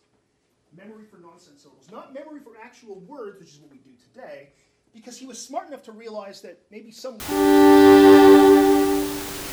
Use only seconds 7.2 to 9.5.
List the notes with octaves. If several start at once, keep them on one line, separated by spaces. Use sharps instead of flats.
D4 G4